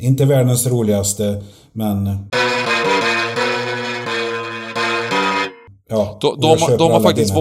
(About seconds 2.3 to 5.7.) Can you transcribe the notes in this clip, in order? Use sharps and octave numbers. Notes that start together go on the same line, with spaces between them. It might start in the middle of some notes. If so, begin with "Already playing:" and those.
A#2
A2
F#2
A2
A#2
A2
A2
F#2